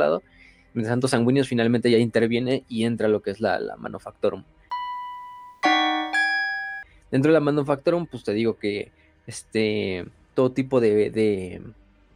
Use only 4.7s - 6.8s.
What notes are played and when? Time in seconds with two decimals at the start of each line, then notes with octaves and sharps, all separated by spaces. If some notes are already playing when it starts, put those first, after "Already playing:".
4.71 B5
5.63 D#4 D5 F#5 G5 C#6 B6
6.13 G5 G#6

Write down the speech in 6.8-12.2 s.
Dentro de la Manufactorum, pues te digo que este, todo tipo de